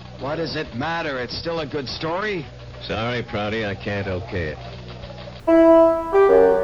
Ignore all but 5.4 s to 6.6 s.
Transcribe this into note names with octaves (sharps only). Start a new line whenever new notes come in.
E4
G4
F#2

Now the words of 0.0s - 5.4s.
What does it matter? It's still a good story. Sorry, Prouty, I can't okay it.